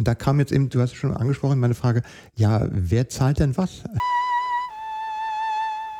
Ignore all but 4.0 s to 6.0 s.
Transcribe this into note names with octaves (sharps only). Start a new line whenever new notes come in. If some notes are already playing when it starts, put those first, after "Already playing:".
Already playing: B5
A5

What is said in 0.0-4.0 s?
Und da kam jetzt eben, du hast es schon angesprochen, meine Frage, ja, wer zahlt denn was?